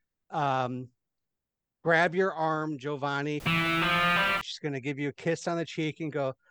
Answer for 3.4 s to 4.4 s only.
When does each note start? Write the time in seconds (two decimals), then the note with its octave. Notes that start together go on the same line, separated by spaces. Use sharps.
3.46 E3
3.82 F3
4.16 G3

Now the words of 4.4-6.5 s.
She's going to give you a kiss on the cheek and go,